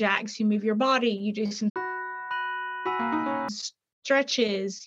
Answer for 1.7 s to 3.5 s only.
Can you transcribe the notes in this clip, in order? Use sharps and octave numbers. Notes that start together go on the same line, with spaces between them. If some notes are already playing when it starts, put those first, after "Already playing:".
F#4 B5 F#6 A#6
B5 F#6 A#6 D#7 F#7
F#4 G#5 B5 E6 B6 D#7
A#3
D#4
C#4